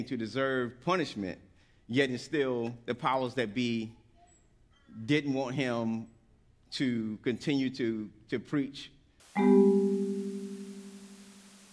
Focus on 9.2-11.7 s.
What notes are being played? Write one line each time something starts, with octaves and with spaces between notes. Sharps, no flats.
G3 G#3 B3 G4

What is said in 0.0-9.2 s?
to deserve punishment, yet and still the powers that be didn't want him to continue to, to preach